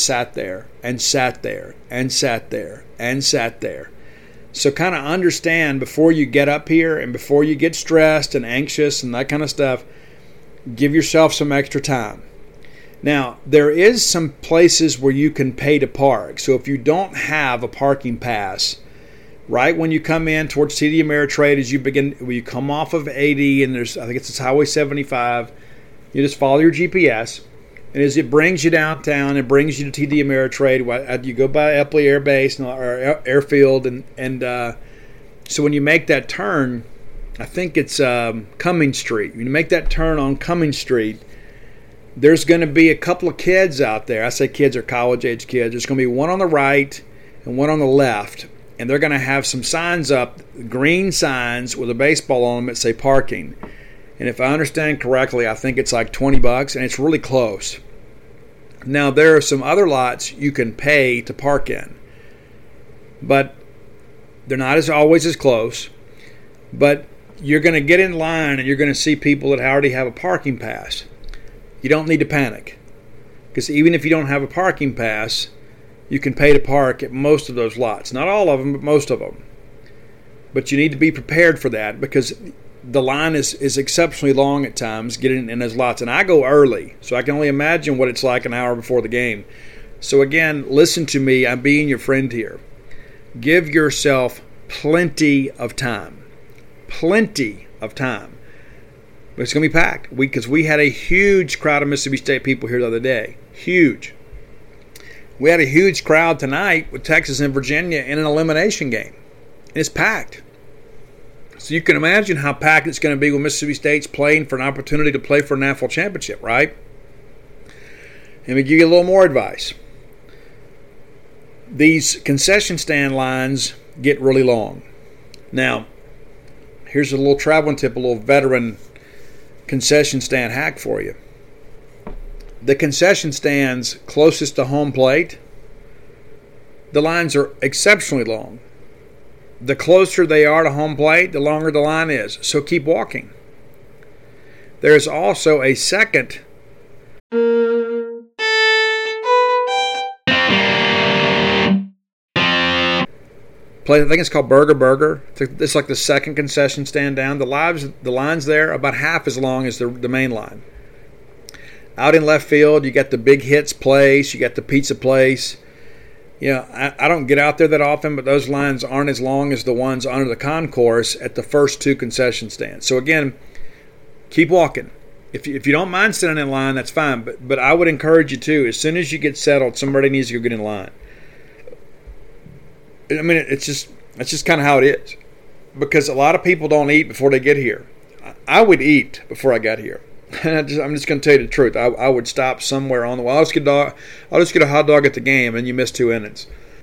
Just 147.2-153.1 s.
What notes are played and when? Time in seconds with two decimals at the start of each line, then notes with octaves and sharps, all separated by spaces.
147.31 A#3
148.39 A4
149.23 B4
149.68 G5
150.28 C4 F4
150.50 G3 A#3
152.36 F3 C4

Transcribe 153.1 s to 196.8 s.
place. I think it's called Burger Burger. It's like the second concession stand down. The lives, the lines there are about half as long as the, the main line. Out in left field, you got the big hits place. You got the pizza place. You know, I, I don't get out there that often, but those lines aren't as long as the ones under the concourse at the first two concession stands. So again, keep walking if you, if you don't mind sitting in line, that's fine. But but I would encourage you to. As soon as you get settled, somebody needs to go get in line. I mean, it's just that's just kind of how it is, because a lot of people don't eat before they get here. I would eat before I got here. And I just, I'm just going to tell you the truth. I, I would stop somewhere on the way. I'll just get dog, I'll just get a hot dog at the game, and you miss two innings.